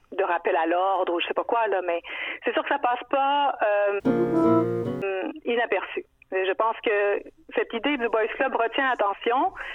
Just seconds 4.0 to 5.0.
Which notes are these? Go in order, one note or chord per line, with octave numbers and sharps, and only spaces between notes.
C#3 F3 A#3 C4 D4
F4
E4
A#2 F3 A#3
C#3 F#3 B3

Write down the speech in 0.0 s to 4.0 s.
de rappels à l'ordre ou je sais pas quoi là, mais c'est sûr que ça passe pas